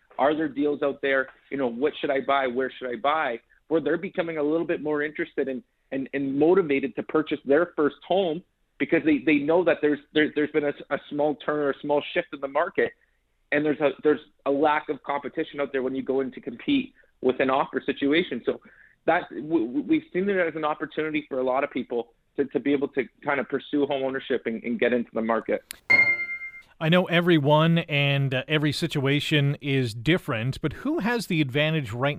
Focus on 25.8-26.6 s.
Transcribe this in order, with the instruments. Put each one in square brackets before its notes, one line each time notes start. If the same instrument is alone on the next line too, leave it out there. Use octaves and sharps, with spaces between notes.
[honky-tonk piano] C7